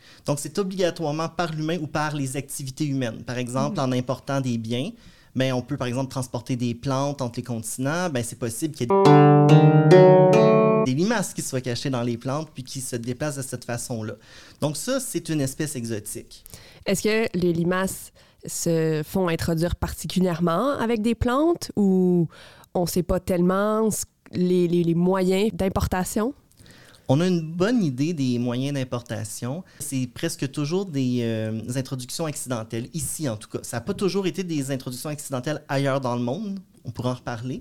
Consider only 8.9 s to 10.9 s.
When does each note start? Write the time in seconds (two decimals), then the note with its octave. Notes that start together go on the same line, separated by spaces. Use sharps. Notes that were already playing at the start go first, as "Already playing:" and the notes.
Already playing: G3
9.05 D3
9.49 D#3
9.91 F#3
10.33 A3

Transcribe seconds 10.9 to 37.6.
y ait des limaces qui soient cachées dans les plantes puis qui se déplacent de cette façon-là. Donc ça, c'est une espèce exotique. Est-ce que les limaces se font introduire particulièrement avec des plantes ou on sait pas tellement les moyens d'importation? On a une bonne idée des moyens d'importation. C'est presque toujours des, euh, introductions accidentelles, ici en tout cas. Ça n'a pas toujours été des introductions accidentelles ailleurs dans le monde. On pourra en reparler.